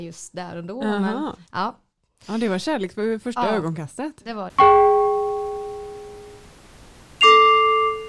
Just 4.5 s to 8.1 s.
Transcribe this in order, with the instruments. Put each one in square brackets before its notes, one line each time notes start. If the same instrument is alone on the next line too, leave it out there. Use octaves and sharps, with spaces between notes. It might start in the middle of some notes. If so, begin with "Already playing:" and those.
[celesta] G#4 G5 C#6
A4 D6 C7 F7